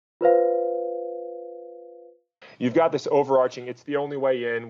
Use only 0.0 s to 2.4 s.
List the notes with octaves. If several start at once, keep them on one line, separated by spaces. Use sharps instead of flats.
F4 B4 C5 F5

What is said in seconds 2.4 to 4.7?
You've got this overarching, it's the only way in.